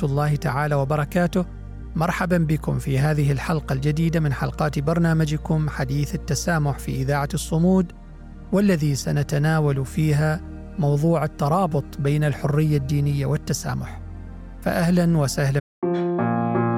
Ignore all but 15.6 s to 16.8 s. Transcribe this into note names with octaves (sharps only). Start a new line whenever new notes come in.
F3
A#2
A#2